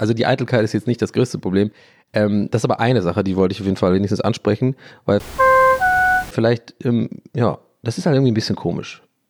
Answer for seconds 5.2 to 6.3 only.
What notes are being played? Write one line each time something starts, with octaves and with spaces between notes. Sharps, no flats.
C5
F#5